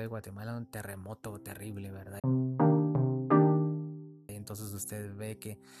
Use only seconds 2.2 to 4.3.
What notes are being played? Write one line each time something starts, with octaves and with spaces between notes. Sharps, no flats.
C3
D#3 A#3 D4 G4
C3
D#3 A#3 D4 G4